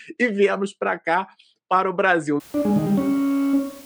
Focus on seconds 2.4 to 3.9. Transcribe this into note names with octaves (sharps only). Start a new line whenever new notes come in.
D4
G#3
D#3
G3
C#4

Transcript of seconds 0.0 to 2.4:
e viemos para cá para o Brasil.